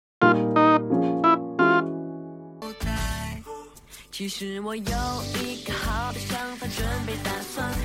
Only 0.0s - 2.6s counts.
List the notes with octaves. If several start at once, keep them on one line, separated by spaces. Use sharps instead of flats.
A#2 G3 A#3 D#4 F4
D#4
F3 A#3 C#4 F4 G#4
E4
E3 G#3 C#4 F4 F#4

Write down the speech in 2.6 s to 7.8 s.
袋。其实我有一个好的想法，准备打算